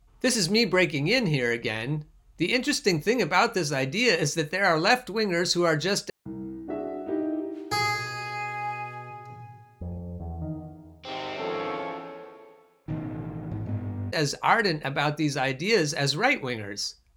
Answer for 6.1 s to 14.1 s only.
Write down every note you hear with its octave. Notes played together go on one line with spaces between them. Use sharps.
C2
D4 F#4 G#4 E5
D#4 E4 G4 D#5
B2 G#4 G#5
F2
E2
D#3
G#2 C3 D#3 C4
E2 F3 C#4 A4 C#5
A1 B2 D#3
G#2
G2 B3